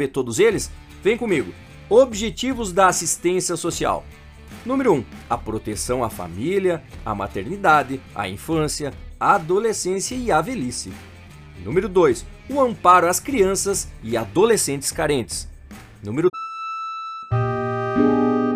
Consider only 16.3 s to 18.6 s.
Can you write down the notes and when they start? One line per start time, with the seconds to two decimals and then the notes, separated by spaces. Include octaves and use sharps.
16.34 E6
17.32 A#2 G4 D#5
17.96 B3 D4 G#4